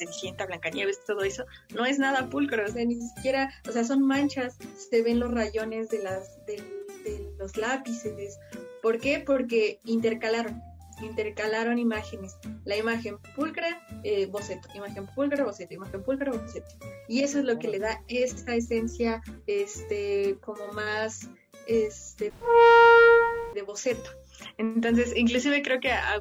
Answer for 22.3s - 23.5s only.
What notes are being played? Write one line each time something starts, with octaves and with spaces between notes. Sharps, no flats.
A#4